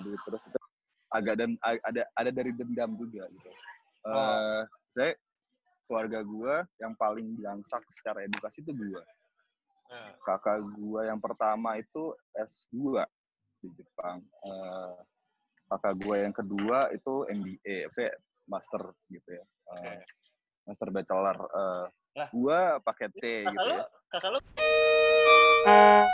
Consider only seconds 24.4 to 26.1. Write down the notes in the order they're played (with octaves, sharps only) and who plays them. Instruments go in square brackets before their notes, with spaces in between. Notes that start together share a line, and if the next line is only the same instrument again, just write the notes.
[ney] A#4 [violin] D#5
[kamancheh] D6
[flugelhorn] G#3 [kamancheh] F#5